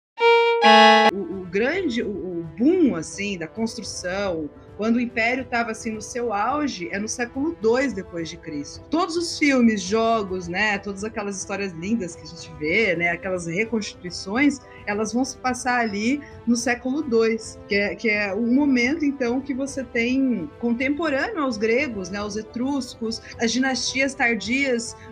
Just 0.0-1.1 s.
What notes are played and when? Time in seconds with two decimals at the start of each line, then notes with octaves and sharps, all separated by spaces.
0.19 A#4
0.63 A3 G#5